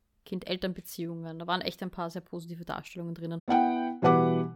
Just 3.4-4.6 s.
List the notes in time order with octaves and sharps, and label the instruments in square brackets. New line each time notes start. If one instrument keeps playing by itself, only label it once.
[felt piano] B3 E4 F#5 G5
B2 E3 G3 B4 F#5 D6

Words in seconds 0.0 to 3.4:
Kind-Eltern-Beziehungen. Da waren echt ein paar sehr positive Darstellungen drinnen.